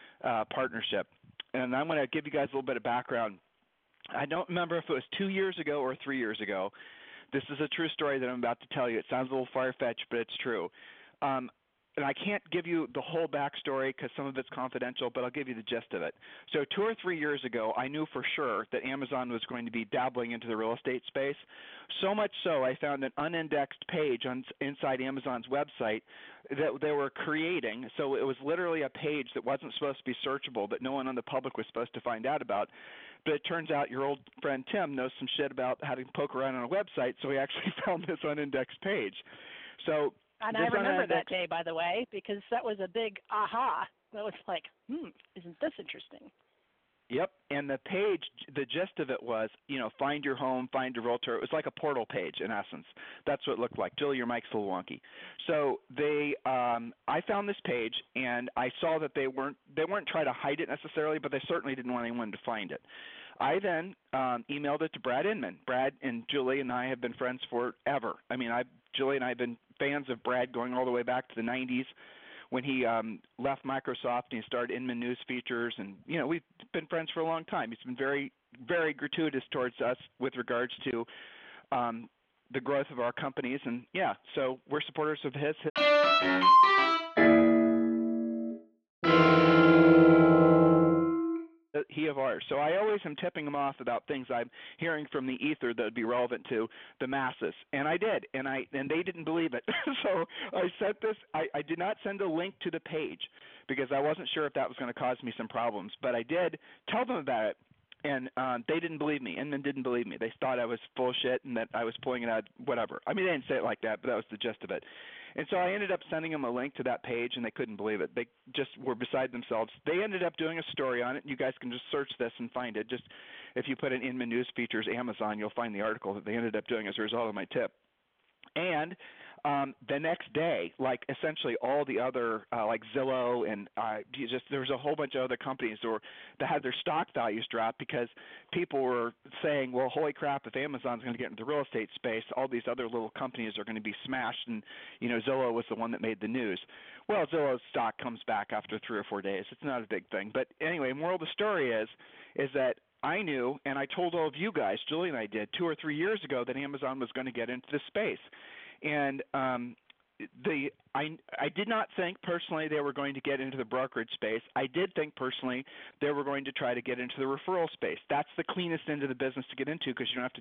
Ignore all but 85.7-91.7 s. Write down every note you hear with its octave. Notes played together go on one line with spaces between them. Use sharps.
D4
E5
F#2
C6
G4
E4
A#3 E4 G#4 D5 E5
F2 D#3 E3 E4 F4